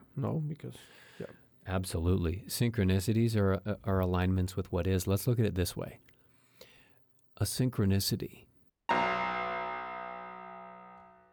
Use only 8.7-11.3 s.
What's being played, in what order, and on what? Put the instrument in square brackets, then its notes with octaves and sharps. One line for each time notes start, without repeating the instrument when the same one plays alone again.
[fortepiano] B1 A#5